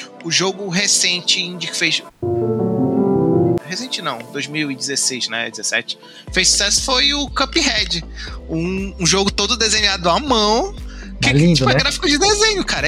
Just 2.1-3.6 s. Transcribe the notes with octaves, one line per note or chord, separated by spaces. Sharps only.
A#2
A3
F#3
C3
G3
E3
A#2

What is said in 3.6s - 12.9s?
Recente não, 2016, né? 17. Fez sucesso foi o Cuphead. Um, um jogo todo desenhado à mão. Que é lindo, tipo, é né? é gráfico de desenho, cara.